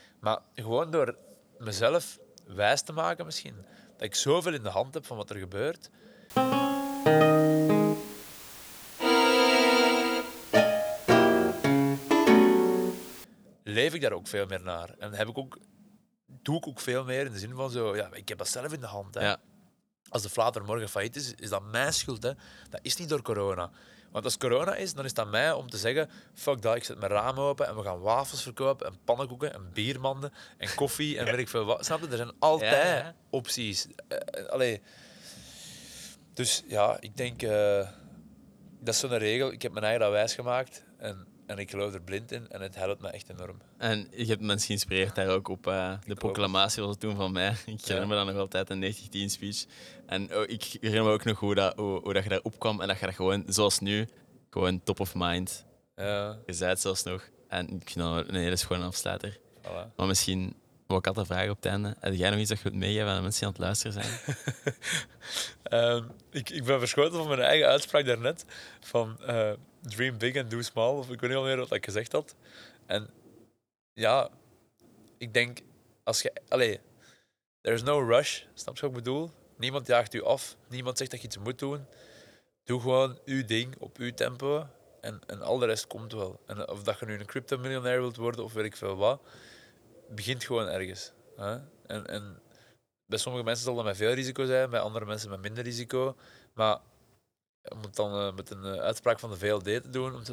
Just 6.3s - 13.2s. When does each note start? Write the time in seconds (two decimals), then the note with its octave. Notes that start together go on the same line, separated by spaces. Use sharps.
6.37 C4
6.52 C#4
7.06 D#3
7.21 D#5
7.69 G#3
9.00 B3 C4 E4 A#4 A#5 F6
10.54 D5 D#5 F5 G5 G#5
11.08 F2 F#3 A#3 E4 G4
11.64 C#3
12.11 D4 E4 G#4
12.26 F#3 G3 A3 B3 C#4 F#4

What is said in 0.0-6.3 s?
Maar gewoon door mezelf wijs te maken misschien, dat ik zoveel in de hand heb van wat er gebeurt,